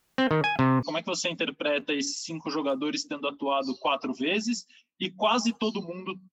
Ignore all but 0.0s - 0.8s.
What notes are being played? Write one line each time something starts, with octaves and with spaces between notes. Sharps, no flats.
C4
D#3
G#5
C3